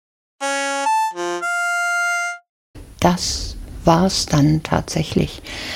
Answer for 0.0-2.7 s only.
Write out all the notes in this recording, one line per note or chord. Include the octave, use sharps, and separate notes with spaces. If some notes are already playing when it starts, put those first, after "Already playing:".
C#4
A5
F3
F5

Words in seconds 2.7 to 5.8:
das war es dann tatsächlich.